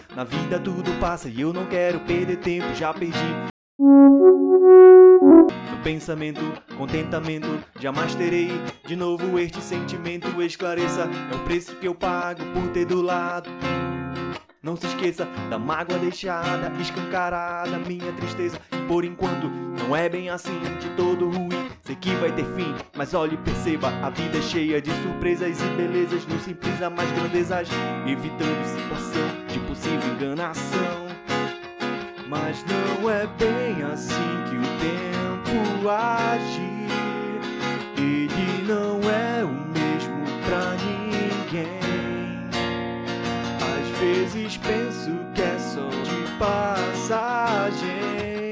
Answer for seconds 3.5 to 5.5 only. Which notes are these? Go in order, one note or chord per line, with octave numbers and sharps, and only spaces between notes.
C#4
F#4
F#4
F#4
C#4
E4